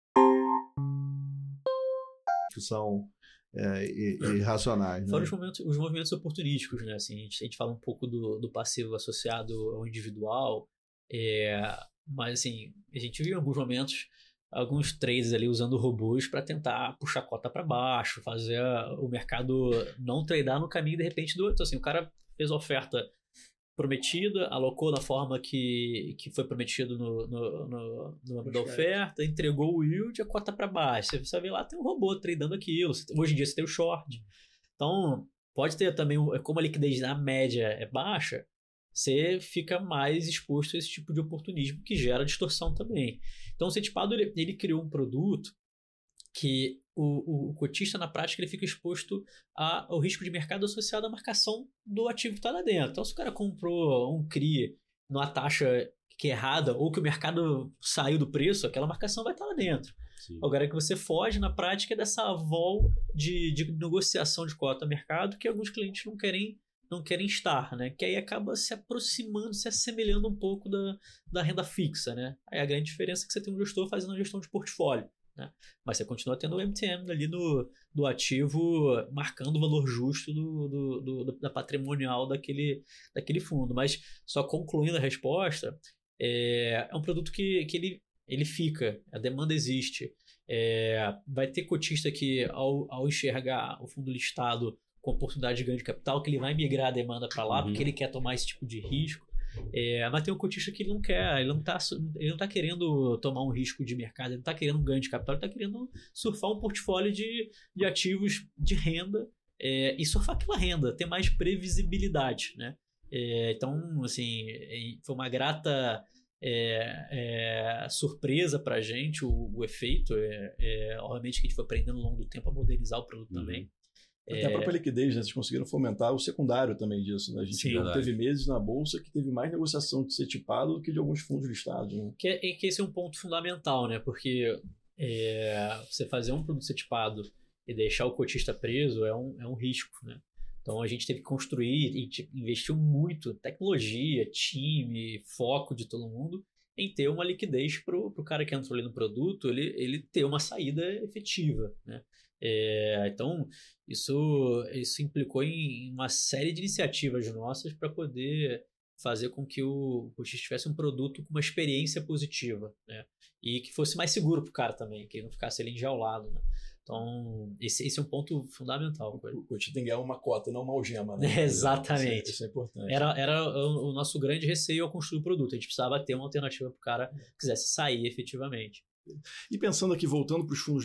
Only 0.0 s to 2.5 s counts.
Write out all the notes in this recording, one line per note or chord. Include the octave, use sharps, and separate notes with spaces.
C4 G4 A5 A#5 C6
C#3
C5
F5 G5